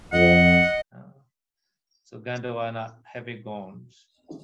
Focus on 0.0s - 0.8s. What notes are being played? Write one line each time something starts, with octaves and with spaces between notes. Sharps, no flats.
F2 D#5 F#5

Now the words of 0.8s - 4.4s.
Uh, so Gandhavana having gone.